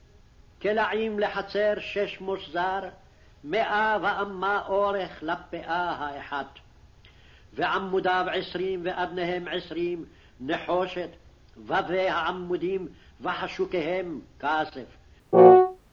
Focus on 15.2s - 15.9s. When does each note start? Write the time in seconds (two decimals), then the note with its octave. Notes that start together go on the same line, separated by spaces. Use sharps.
15.33 A#2 F3 F#4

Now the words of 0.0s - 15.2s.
כלעים לחצר שש מושזר, מאה ואמה אורך לפאה האחת. ועמודיו עשרים ואבניהם עשרים, נחושת, ובי העמודים וחשוקיהם כסף.